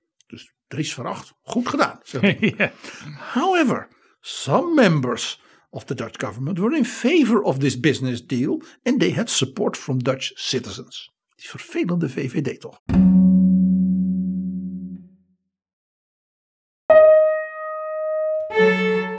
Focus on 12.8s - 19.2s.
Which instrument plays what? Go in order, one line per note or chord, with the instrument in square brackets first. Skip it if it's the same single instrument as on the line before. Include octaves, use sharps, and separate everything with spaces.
[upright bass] F2 F#3
[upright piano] D#5
[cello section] F#3 A4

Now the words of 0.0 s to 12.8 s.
Dus Dries Veracht, goed gedaan. However, some members of the Dutch government were in favor of this business deal and they had support from Dutch citizens. Die vervelende VVD toch?